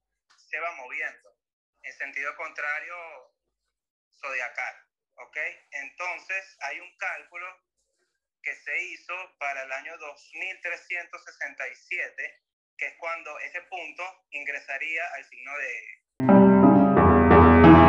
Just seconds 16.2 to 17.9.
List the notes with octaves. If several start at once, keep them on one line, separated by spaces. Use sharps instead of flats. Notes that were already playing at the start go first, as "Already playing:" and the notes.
Already playing: C3
G3
C#3
E2
E2
E3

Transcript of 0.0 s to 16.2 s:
se va moviendo en sentido contrario zodiacal. ¿Ok? Entonces, hay un cálculo que se hizo para el año 2367, que es cuando ese punto ingresaría al signo de